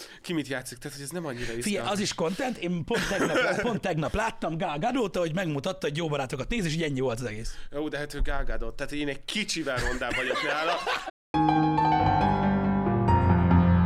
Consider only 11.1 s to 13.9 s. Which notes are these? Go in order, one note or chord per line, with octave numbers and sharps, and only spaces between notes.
D#3 G#5
G5
D#3
G#5
D#3 A5
G5
F#5
G1
G5
G3 G#5
G3
G3
A#2
F1 A#5
F2
F2